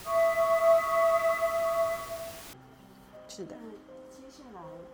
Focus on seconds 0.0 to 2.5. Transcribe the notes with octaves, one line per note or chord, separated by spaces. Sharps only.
E5 C#6 D#6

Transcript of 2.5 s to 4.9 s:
是的。接下来，